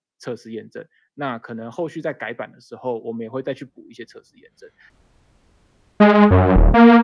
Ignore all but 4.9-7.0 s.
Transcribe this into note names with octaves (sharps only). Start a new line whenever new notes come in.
G#3
F#2
D#1
A#3